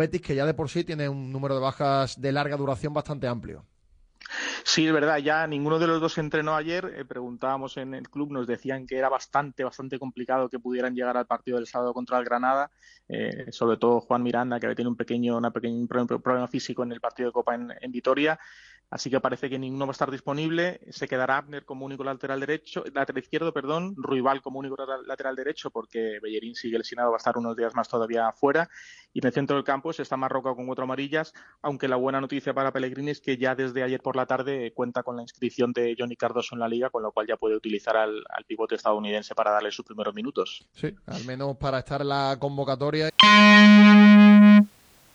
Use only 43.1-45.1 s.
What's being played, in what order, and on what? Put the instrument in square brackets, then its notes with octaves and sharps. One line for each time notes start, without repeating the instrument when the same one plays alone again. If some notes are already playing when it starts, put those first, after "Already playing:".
[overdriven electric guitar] G#3 C6